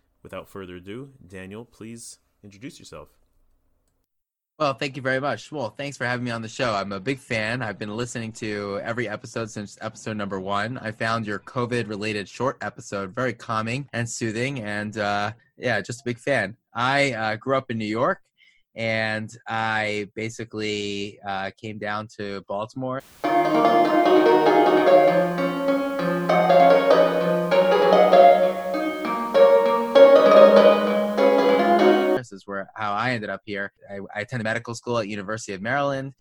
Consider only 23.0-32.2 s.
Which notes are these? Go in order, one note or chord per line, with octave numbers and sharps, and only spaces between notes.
D#3 F4
D#4
A#3
F4
D#4 F4
D#4 F#4
D#3
F#4 A#4
D#4 F4 G#4
D#4 F#4
D#3
C#5 F5
F3
C#4
C#4
F3
F3 D#5 F#5
C#5 F5
C#4
A#4 C#5
F3 B4 D#5
F3
F#3 A#4 C#5
G#4 B4
F#3
D#5 F#5
F#3 C#5 F5
F#3
D#4
A#3
A#3 A#4 C#5
A#3
C#4 A#4 C#5
B4 D#5
G#3
D#5
A#4 C#5
G#3 B4 D#5
G#3
C#4 G#4 B4
G#4 B4
G#3
F4
C#4 D#4 F#4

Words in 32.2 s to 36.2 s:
This is where how I ended up here. I, I, attended medical school at University of Maryland.